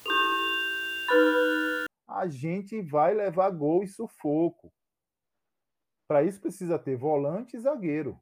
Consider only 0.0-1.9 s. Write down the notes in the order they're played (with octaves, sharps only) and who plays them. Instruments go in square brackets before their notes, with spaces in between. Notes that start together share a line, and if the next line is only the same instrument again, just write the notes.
[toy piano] E4 G4 A4 [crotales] G6 F7
[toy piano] D#4 B4 B5 [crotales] F6 F#6 A6